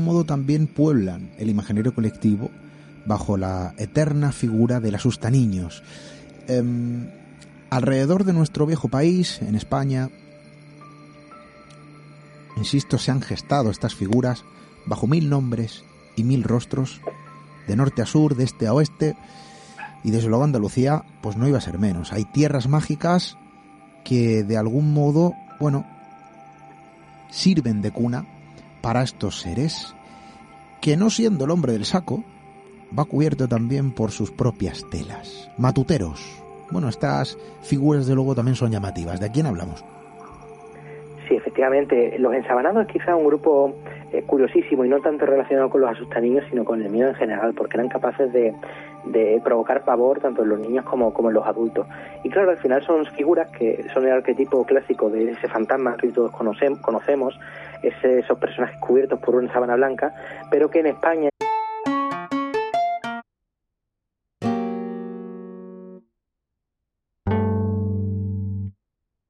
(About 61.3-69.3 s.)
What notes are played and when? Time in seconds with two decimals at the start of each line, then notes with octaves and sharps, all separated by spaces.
61.41 A4
61.86 C#4
62.11 F3
62.31 C#4
62.54 A4
62.74 F5
63.04 A#3
64.42 F#3 A#3 G4
67.27 G2 A3